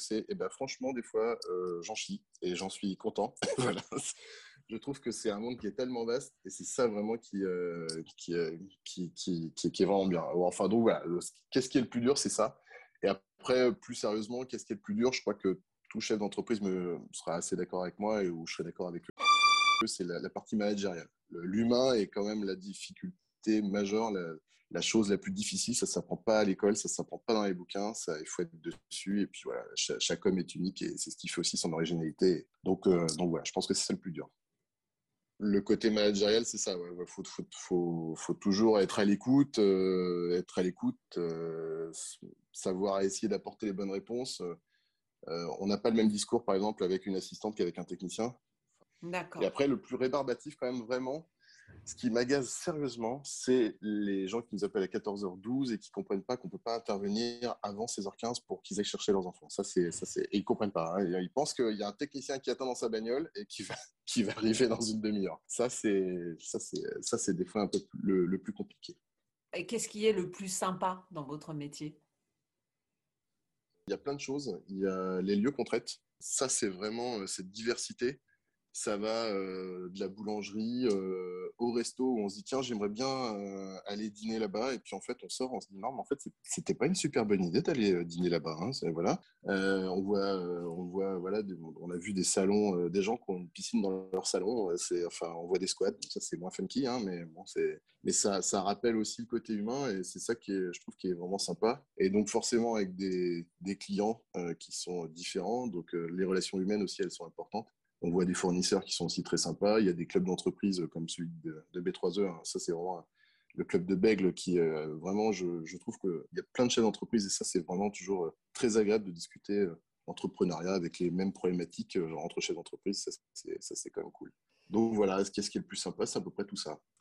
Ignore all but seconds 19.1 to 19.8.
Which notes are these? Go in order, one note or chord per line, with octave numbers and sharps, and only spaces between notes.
D6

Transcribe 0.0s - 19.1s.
c'est. Et ben franchement, des fois, euh, j'en chie et j'en suis content. Je trouve que c'est un monde qui est tellement vaste et c'est ça vraiment qui, euh, qui, qui, est vraiment bien. Enfin, donc voilà, qu'est-ce qui est le plus dur, c'est ça. Et après, plus sérieusement, qu'est-ce qui est le plus dur? Je crois que tout chef d'entreprise me sera assez d'accord avec moi et où je serai d'accord avec